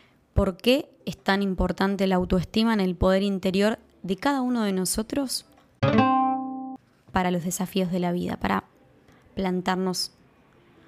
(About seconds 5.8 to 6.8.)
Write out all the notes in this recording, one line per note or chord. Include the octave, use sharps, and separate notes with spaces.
C#3
D4
A3
C4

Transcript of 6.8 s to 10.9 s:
para los desafíos de la vida, para plantarnos